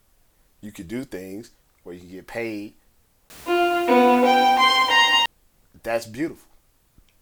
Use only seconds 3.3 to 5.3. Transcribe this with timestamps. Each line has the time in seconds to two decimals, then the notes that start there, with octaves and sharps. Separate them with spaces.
3.47 F4
3.88 B3
4.25 G5
4.59 C6
4.91 A#5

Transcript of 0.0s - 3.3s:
you could do things where you can get paid,